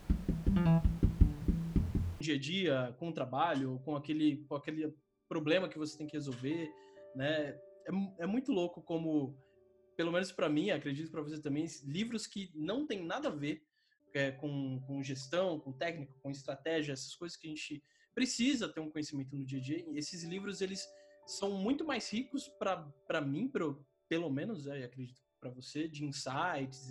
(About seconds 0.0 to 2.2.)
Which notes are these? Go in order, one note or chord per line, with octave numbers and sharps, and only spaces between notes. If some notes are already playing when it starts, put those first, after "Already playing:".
F3
E3
G3
F3
E3
E3
E3
D3
E3
F2
F2